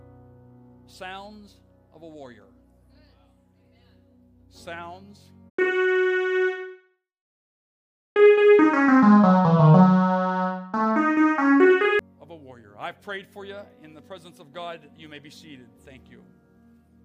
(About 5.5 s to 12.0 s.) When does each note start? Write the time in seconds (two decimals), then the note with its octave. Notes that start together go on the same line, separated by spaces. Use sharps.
5.58 F#4
8.16 G#4
8.37 G#4
8.59 D#4
8.73 C#4
8.88 C4
9.02 G#3
9.23 F#3
9.45 E3
9.59 D#3
9.74 F#3
10.74 A3
10.96 D#4
11.17 D#4
11.38 C#4
11.60 F#4
11.81 G#4